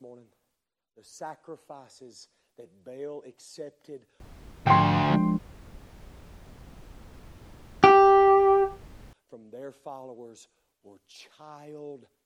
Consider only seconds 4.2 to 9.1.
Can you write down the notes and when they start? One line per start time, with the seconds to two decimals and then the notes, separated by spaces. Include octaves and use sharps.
4.67 D2 G#2 F3 G5 C6
5.10 F3 G#3 D4
7.84 G4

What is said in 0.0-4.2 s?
morning. The sacrifices that Baal accepted